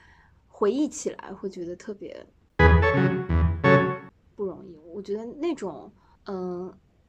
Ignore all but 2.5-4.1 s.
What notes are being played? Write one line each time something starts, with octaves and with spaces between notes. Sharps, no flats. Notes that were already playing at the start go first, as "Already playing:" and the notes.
E2 G#4 B4
A4 C#5
C#3 F#3
E2
C#3 F#3 A4 C#5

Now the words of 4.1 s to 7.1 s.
不容易。我觉得那种嗯，